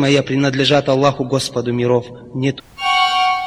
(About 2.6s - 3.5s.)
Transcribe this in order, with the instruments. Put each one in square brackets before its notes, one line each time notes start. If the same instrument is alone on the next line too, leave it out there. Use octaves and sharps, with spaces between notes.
[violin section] F#5 G5 C#6 F6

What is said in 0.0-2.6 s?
моя принадлежат Аллаху Господу миров. Нет